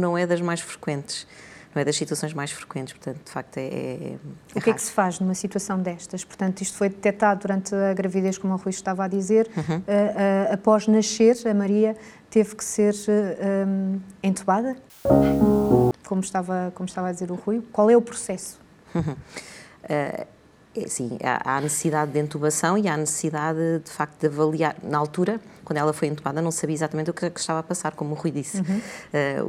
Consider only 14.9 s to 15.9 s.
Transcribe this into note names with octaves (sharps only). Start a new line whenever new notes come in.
C#5
C#2 D#5
G#3
B2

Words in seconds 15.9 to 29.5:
como estava, como estava a dizer o Rui. Qual é o processo? Uhum. Uh, sim, há necessidade de intubação e há necessidade, de facto, de avaliar. Na altura, quando ela foi entubada, não sabia exatamente o que, estava a passar, como o Rui disse. Uhum. Uh,